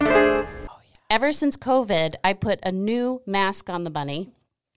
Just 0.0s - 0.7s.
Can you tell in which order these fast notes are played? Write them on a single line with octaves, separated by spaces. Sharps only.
D4 A3 C5 G#4